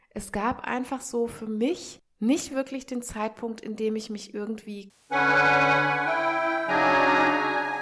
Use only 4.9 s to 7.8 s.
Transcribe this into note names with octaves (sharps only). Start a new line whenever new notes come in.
D3 C#4 B4 F#5 G#5
E4 G5
C#3 F#3 D4 D#4 G#5 A#5
G#5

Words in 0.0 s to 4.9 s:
Es gab einfach so für mich nicht wirklich den Zeitpunkt, in dem ich mich irgendwie